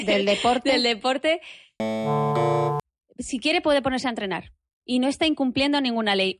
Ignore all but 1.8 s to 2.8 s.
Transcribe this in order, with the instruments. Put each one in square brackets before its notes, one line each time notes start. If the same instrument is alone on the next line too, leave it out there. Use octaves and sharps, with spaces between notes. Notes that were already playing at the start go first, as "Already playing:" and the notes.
Already playing: [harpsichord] A2
[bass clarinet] D3
[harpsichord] A#2